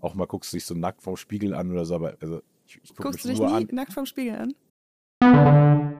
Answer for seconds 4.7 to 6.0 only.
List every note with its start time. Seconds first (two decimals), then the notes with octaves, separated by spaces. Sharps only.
5.22 B3
5.34 D3
5.45 D3